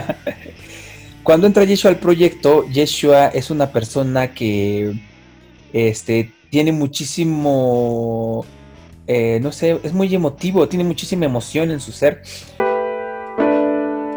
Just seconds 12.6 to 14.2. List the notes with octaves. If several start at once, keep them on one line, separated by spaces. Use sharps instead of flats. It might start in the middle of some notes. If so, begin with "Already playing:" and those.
Already playing: A3 G4 B4
A3 D4 B4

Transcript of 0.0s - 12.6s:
cuando entra Yeshua al proyecto, Yeshua es una persona que este, tiene muchísimo, eh, no sé, es muy emotivo, tiene muchísima emoción en su ser.